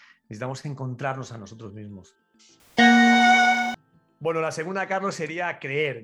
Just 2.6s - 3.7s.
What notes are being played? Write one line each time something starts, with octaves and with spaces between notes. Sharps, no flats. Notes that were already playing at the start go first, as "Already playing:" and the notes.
A#3 F#5 A#6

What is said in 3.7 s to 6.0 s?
Bueno, la segunda, Carlos, sería creer.